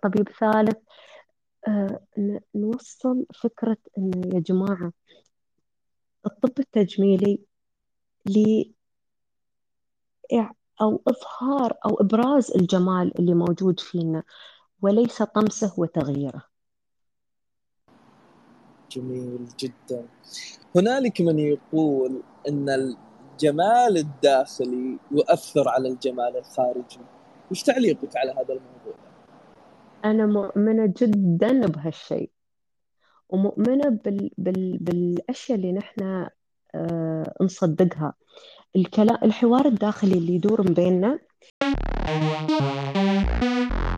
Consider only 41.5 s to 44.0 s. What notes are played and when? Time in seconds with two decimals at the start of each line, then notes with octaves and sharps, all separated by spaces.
41.61 C#4
41.74 D1
42.07 D#3
42.21 D#3
42.48 D#4
42.60 C#3
42.95 G3
43.23 A#1
43.41 B3
43.70 F1